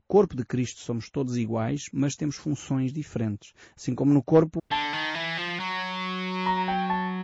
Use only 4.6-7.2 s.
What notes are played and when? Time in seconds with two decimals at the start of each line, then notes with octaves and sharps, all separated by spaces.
4.71 D3 A5
4.93 D#3
5.15 E3
5.37 F3
5.59 F#3
6.46 A#5
6.68 G5
6.90 A5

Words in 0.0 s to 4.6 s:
corpo de Cristo somos todos iguais, mas temos funções diferentes. Assim como no corpo